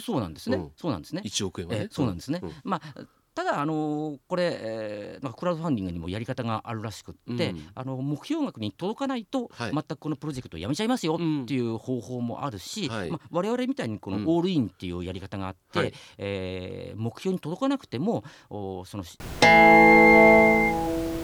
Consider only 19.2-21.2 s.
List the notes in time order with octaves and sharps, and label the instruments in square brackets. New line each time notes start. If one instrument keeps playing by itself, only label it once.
[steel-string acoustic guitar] E3 [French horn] A3 [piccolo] C7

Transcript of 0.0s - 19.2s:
そうなんですね、うん。そうなんですね。1億円はね。えーそうなんですね。うん。まあただあのこれ、えーなんかクラウドファンディングにもやり方があるらしくって、うん。あの目標額に届かないと、はい。全くこのプロジェクトをやめちゃいますようん。っていう方法もあるし、はい。まあ、我々みたいにこのうん。オールインっていうやり方があって、はい。えー目標に届かなくてもおその